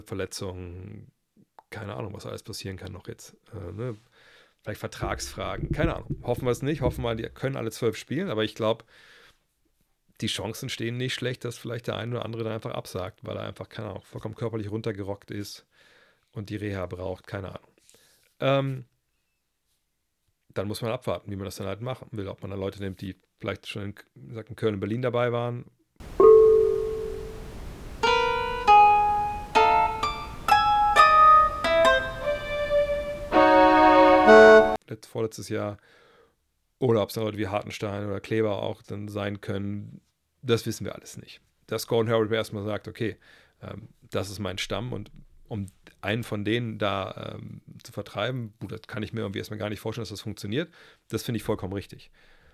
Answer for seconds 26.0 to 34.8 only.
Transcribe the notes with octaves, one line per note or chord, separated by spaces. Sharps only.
G4 A4
A#4 B4
G#4
D#4 A4 F5
D6
G#5 E6
D5 D#5 D#6
E4
C5
D5
D#4 F#4 C#5
A3 F#5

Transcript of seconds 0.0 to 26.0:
Verletzungen, keine Ahnung, was alles passieren kann noch jetzt. Äh, ne? Vielleicht Vertragsfragen, keine Ahnung. Hoffen wir es nicht, hoffen wir, die können alle zwölf spielen, aber ich glaube, die Chancen stehen nicht schlecht, dass vielleicht der eine oder andere dann einfach absagt, weil er einfach, keine Ahnung, vollkommen körperlich runtergerockt ist und die Reha braucht, keine Ahnung. Ähm, dann muss man abwarten, wie man das dann halt machen will. Ob man dann Leute nimmt, die vielleicht schon in, in Köln und Berlin dabei waren,